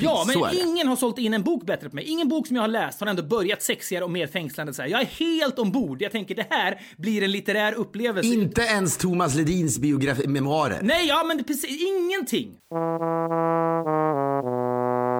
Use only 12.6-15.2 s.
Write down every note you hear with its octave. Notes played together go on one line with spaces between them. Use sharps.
E3
E3
E3
D#3
C#3
B2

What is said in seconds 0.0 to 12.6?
Ja, men ingen har sålt in en bok bättre på mig. Ingen bok som jag har läst har ändå börjat sexigare och mer fängslande. Så här. Jag är helt ombord. Jag tänker det här blir en litterär upplevelse. Inte ens Thomas Ledins biografi, memoarer. Nej, ja men precis ingenting.